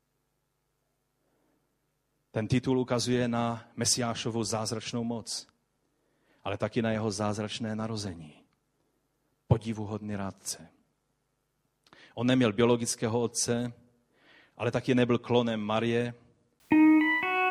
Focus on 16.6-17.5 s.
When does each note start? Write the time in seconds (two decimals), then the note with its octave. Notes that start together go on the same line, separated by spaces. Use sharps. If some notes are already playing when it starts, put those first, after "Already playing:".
16.72 D#4
17.01 B5
17.23 F#4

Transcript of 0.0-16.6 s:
Ten titul ukazuje na Mesiášovu zázračnou moc, ale taky na jeho zázračné narození. Podivuhodný rádce. On neměl biologického otce, ale taky nebyl klonem Marie,